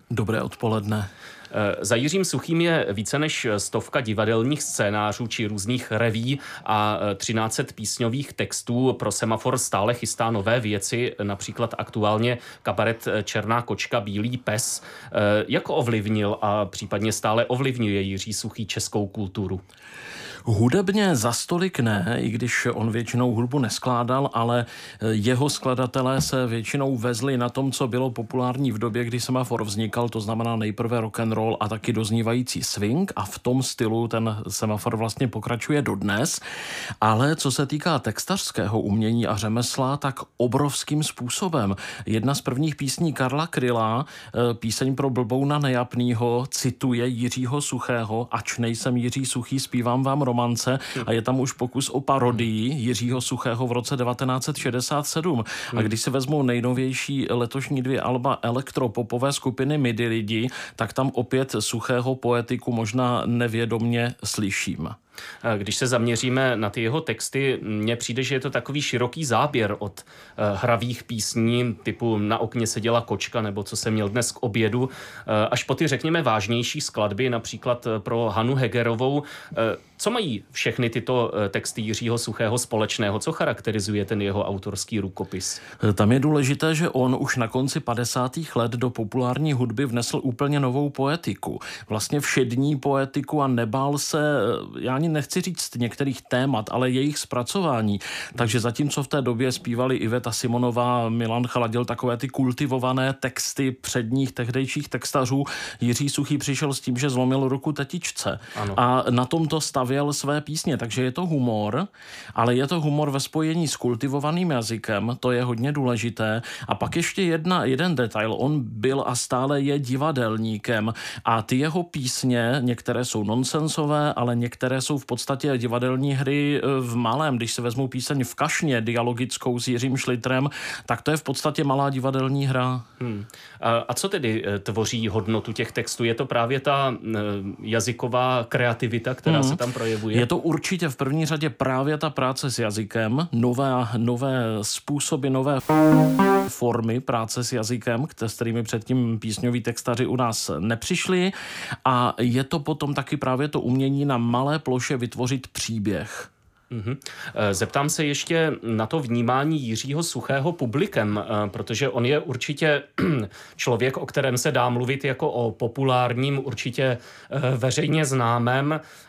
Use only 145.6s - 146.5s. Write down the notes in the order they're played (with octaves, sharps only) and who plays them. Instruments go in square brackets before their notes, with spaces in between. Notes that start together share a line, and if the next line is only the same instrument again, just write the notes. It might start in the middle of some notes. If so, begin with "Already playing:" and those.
[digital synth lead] D#3
[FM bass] C4
[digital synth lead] G3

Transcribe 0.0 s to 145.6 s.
Dobré odpoledne. Eh, za Jiřím Suchým je více než stovka divadelních scénářů či různých reví a 13 eh, písňových textů. Pro Semafor stále chystá nové věci, například aktuálně kabaret eh, Černá kočka, Bílý pes. Jak ovlivnil a případně stále ovlivňuje Jiří Suchý českou kulturu? Hudebně za stolik ne, i když on většinou hudbu neskládal, ale jeho skladatelé se většinou vezli na tom, co bylo populární v době, kdy Semafor vznikal, to znamená nejprve rock and roll a taky doznívající swing a v tom stylu ten Semafor vlastně pokračuje dodnes. Ale co se týká textařského umění a řemesla, tak obrovským způsobem. Jedna z prvních písní Karla Kryla, eh, píseň pro blbouna nejapnýho, cituje Jiřího Suchého, ač nejsem Jiří Suchý, zpívám vám romance a je tam už pokus o parodii Jiřího Suchého v roce 1967. A když se vezmou nejnovější letošní dvě alba elektropopové skupiny Midi lidi, tak tam opět suchého poetiku možná nevědomně slyším. Když se zaměříme na ty jeho texty, mně přijde, že je to takový široký záběr od eh, hravých písní typu Na okně seděla kočka nebo Co jsem měl dnes k obědu, eh, až po ty řekněme vážnější skladby, například eh, pro Hanu Hegerovou. Co mají všechny tyto texty Jiřího Suchého společného? Co charakterizuje ten jeho autorský rukopis? Tam je důležité, že on už na konci 50. let do populární hudby vnesl úplně novou poetiku. Vlastně všední poetiku a nebál se, já ani nechci říct některých témat, ale jejich zpracování. Takže zatímco v té době zpívali Iveta Simonová, Milan Chaladil takové ty kultivované texty předních tehdejších textařů, Jiří Suchý přišel s tím, že zlomil ruku tetičce. Ano. A na tomto stavěl své písně, takže je to humor, ale je to humor ve spojení s kultivovaným jazykem, to je hodně důležité. A pak ještě jedna, jeden detail, on byl a stále je divadelníkem a ty jeho písně, některé jsou nonsensové, ale některé jsou v podstatě divadelní hry e, v malém. Když se vezmou píseň v kašně dialogickou s Jiřím Šlitrem, tak to je v podstatě malá divadelní hra. Hmm. A, a co tedy e, tvoří hodnotu těch textů? Je to právě ta e, jazyková kreativita, která hmm. se tam projevuje? Je to určitě v první řadě právě ta práce s jazykem, nové, nové způsoby, nové